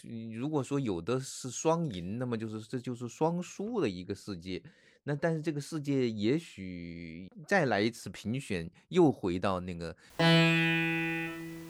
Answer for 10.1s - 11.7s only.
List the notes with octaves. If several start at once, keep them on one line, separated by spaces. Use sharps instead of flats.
E3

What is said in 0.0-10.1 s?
如果说有的是双赢，那么就是这就是双输的一个世界。那但是这个世界也许再来一次评选，又回到那个